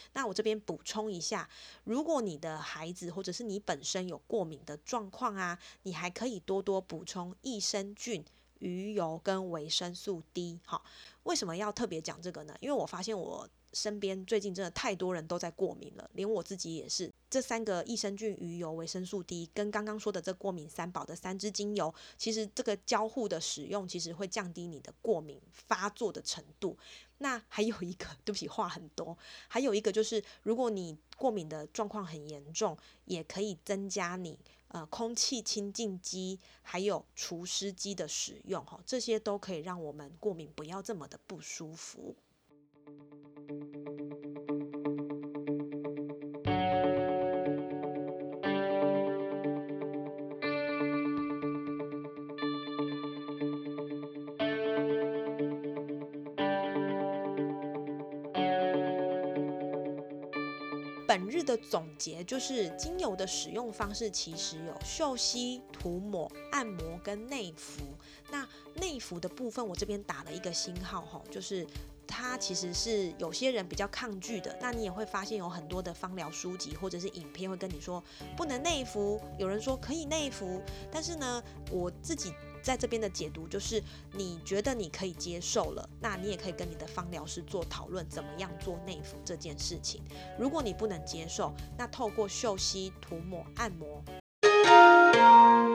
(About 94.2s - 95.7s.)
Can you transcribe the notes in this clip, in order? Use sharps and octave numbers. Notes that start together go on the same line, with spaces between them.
G#4 D#5 G#5
D#4 F4 D#5 F5
A#3 C5